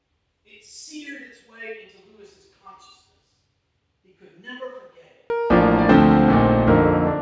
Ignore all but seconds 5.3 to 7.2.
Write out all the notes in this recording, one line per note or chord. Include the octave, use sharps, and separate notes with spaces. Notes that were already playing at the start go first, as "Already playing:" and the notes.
Already playing: A#4
A1 A2 F3 A#3 D4
D5
D2 D3 F3 C4 C5
A#1 A#2 A3 D#4
F2 D3 F3 A#3 D#4 A#4
D4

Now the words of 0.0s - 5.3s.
It seared its way into Lewis's consciousness. He could never forget it.